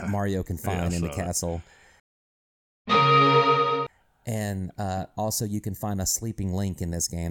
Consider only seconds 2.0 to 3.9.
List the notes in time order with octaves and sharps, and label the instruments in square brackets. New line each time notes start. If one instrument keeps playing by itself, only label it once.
[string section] C#3 A#4 [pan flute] D#6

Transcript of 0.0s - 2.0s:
that Mario can Yeah, find in the that. castle.